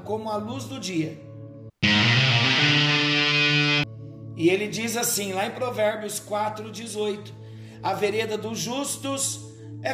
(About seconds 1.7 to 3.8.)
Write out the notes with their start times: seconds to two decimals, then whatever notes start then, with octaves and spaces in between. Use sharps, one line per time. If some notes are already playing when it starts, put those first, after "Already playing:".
1.83 G#2
2.02 A#2
2.16 C3
2.30 A#2
2.44 C3
2.58 D3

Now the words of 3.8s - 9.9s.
E ele diz assim, lá em Provérbios 4:18, a vereda dos justos é